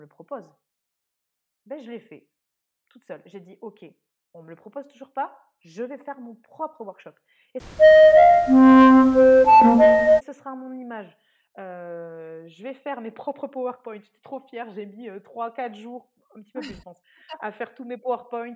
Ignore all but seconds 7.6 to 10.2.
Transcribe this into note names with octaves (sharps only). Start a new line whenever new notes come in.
D#5
F5
C4
C5
A5
A#3
D#5